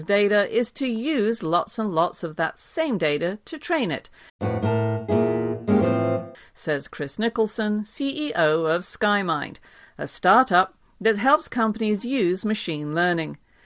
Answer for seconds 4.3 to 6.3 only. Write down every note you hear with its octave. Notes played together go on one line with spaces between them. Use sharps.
F2 A2 F#4 B4
A2 A#4 A5
E2 A#2 F#3 E4 G#4
G#3 A#3 C#4 F4 G4
A2 E3 F3 C4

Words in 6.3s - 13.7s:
says Chris Nicholson, CEO of Skymind, a startup that helps companies use machine learning.